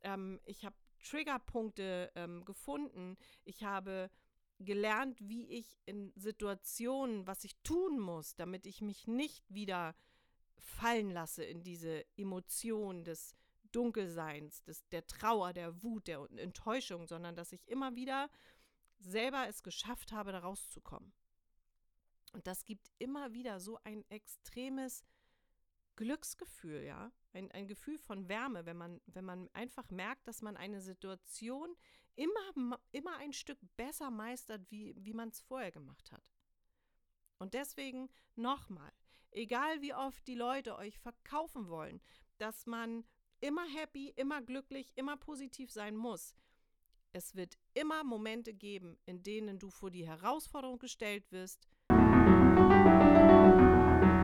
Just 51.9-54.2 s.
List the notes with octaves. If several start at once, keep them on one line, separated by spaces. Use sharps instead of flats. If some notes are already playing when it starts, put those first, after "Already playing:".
Already playing: E2 A2 F#3 F#4
B2
E2
F#3
E2
G2 F#4
G2 G4
F#3 E4
F#3 D4
G2 E4
G2 F#4
F#3 F#4
E2
B2
E2
F#3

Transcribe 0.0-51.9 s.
ähm, hab Triggerpunkte ähm, gefunden, ich habe gelernt, wie ich in Situationen, was ich tun muss, damit ich mich nicht wieder fallen lasse in diese Emotion des Dunkelseins, des, der Trauer, der Wut, der Enttäuschung, sondern dass ich immer wieder selber es geschafft habe, da rauszukommen. Und das gibt immer wieder so ein extremes Glücksgefühl, ja ein, ein Gefühl von Wärme, wenn man, wenn man einfach merkt, dass man eine Situation immer, immer ein Stück besser meistert, wie, wie man es vorher gemacht hat. Und deswegen nochmal, egal wie oft die Leute euch verkaufen wollen, dass man immer happy, immer glücklich, immer positiv sein muss, es wird immer Momente geben, in denen du vor die Herausforderung gestellt wirst,